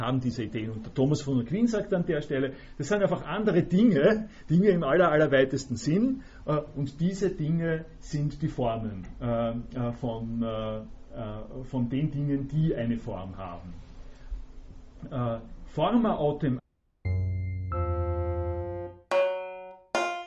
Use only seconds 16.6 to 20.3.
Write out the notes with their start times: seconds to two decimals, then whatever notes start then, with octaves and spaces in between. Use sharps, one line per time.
17.05 A#1 F#2 C7
17.72 E2 F3 E6
19.11 F#3
19.95 F4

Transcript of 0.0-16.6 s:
haben diese Ideen. Und der Thomas von Aquin sagt an der Stelle, das sind einfach andere Dinge, Dinge im aller, allerweitesten Sinn, und diese Dinge sind die Formen von, von den Dingen, die eine Form haben forma autem